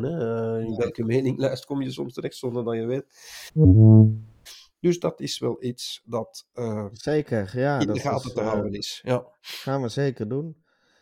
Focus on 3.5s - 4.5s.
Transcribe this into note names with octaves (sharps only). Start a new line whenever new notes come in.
D#3
F#2
A2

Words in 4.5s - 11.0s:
Dus dat is wel iets dat uh, zeker, ja, in dat de gaten is, te houden is. Ja. Gaan we zeker doen.